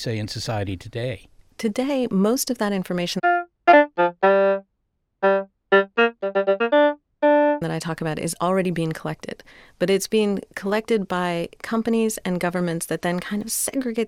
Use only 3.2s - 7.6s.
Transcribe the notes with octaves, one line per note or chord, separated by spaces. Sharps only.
F4
F4
D4
F3
G3
G3
G3
A#3
G3
G3
G3
A#3
D4
D4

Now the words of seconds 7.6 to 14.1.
that I talk about is already being collected, but it's being collected by companies and governments that then kind of segregate